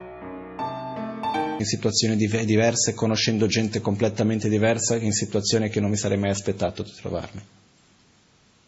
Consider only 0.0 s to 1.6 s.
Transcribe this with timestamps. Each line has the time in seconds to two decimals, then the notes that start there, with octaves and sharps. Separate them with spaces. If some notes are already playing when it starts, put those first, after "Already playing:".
Already playing: B1 F#3
0.21 F#2
0.59 C3 A5
0.96 A3
1.23 A5
1.34 D#3 G5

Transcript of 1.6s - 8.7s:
in situazioni diverse, conoscendo gente completamente diversa, in situazioni che non mi sarei mai aspettato di trovarmi?